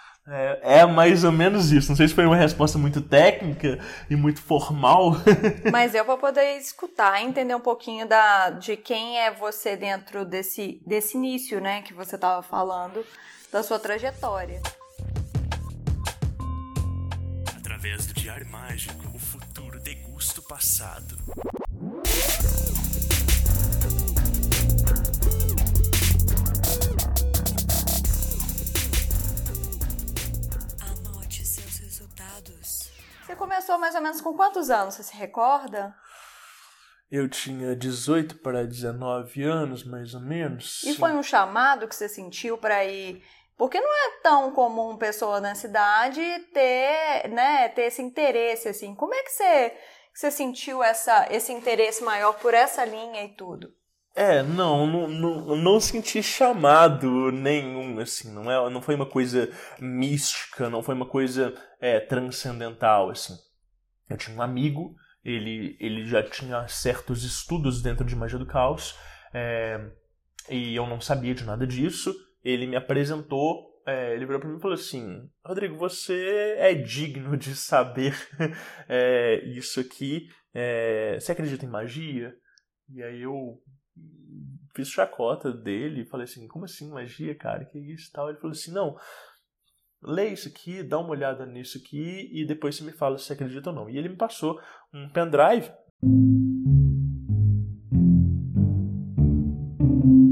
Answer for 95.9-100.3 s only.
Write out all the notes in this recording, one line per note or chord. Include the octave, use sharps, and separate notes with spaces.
A1 A2 C4
C#3
C#2
G#1 G#2
F1 F2 C3
G1 G2 D3
E1 D2 D3
D2 C3 D4
C4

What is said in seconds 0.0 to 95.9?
É, é, mais ou menos isso. Não sei se foi uma resposta muito técnica e muito formal. Mas eu vou poder escutar, entender um pouquinho da, de quem é você dentro desse, desse início, né, que você estava falando, da sua trajetória. Através do Diário Mágico, o futuro degusta o passado. Você começou mais ou menos com quantos anos? Você se recorda? Eu tinha 18 para 19 anos, mais ou menos. E foi um chamado que você sentiu para ir. Porque não é tão comum pessoa na cidade ter, né, ter esse interesse assim. Como é que você, você sentiu essa, esse interesse maior por essa linha e tudo? É, não, não, não, não senti chamado nenhum, assim, não, é, não foi uma coisa mística, não foi uma coisa é, transcendental, assim. Eu tinha um amigo, ele, ele já tinha certos estudos dentro de magia do caos, é, e eu não sabia de nada disso, ele me apresentou, é, ele virou para mim e falou assim, Rodrigo, você é digno de saber é, isso aqui, é, você acredita em magia? E aí eu fiz chacota dele, falei assim, como assim magia, cara, que isso tal? Ele falou assim, não, lê isso aqui, dá uma olhada nisso aqui e depois você me fala se você acredita ou não. E ele me passou um pendrive,